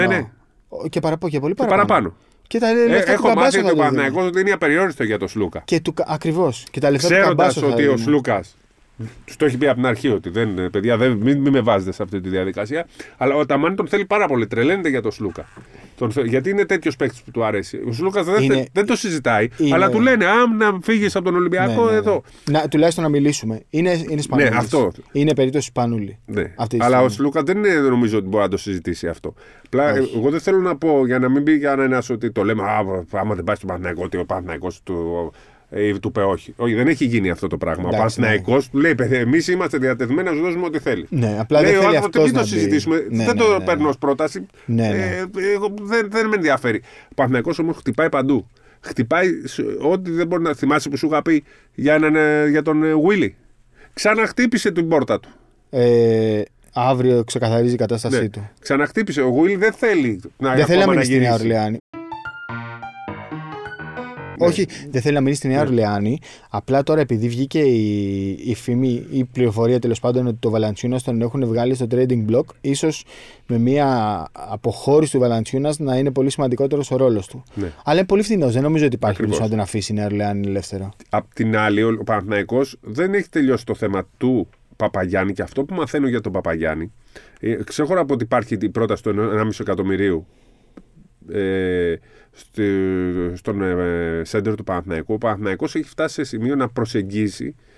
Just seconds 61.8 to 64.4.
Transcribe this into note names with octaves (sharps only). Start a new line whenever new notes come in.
E4
A5
F6
A#2
G5
G#1
D#3
G#4
F#6
D#2
B3
F#1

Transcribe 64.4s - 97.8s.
Ναι. Όχι, δεν θέλει να μείνει στη Νέα Ναι. Ορλεάνη. Απλά τώρα επειδή βγήκε η, η φήμη ή η πληροφορία τέλος πάντων ότι το Βαλαντσιούνας τον έχουν βγάλει στο trading block, ίσως με μια αποχώρηση του Βαλαντσιούνας να είναι πολύ σημαντικότερος ο ρόλος του. Ναι. Αλλά είναι πολύ φθηνός. Δεν νομίζω ότι υπάρχει Ακριβώς. περίπτωση να τον αφήσει η Νέα Ορλεάνη ελεύθερο. Απ' την άλλη, ο Παναθηναϊκός δεν έχει τελειώσει το θέμα του Παπαγιάννη και αυτό που μαθαίνω για τον Παπαγιάννη, ε, ξέχωρα από ότι υπάρχει η πρόταση του 1,5 εκατομμυρίου ε, στη, στον ε, σέντερ του Παναθηναϊκού, ο Παναθηναϊκός έχει φτάσει σε σημείο να προσεγγίσει